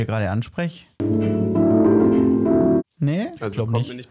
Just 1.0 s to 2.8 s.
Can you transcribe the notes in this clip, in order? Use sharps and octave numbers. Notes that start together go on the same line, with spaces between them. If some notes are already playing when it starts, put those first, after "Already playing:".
Already playing: G#2 D4 E4
A2
F#3
F#3
F#3 D4 E4
A2 D#4 F4
A2 F4 G4
F2 F4 G4
F2
F2
D3 E4 F#4
F#3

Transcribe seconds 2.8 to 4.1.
Nee? Also kommt nicht.